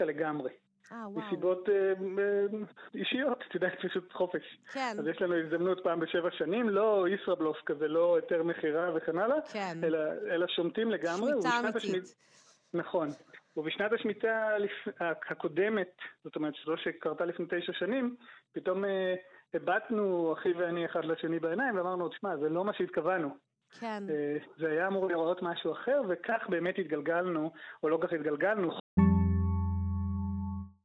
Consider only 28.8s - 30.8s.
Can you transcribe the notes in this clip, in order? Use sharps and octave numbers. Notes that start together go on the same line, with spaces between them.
F2 G3 A5 C#6